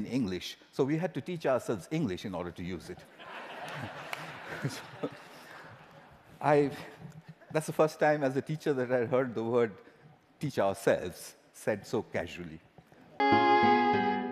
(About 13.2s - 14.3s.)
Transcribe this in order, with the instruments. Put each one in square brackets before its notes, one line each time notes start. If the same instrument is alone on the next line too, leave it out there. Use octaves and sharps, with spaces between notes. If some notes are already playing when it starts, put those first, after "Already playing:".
Already playing: [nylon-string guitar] C#4 [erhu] G#4
[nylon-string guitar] F4
B3
G3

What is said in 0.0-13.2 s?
English, so we had to teach ourselves English in order to use it. so, I, that's the first time as a teacher that I heard the word teach ourselves said so casually.